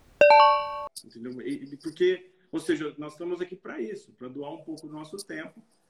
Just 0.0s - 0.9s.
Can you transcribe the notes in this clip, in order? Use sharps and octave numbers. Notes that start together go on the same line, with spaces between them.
D5
A5
C#6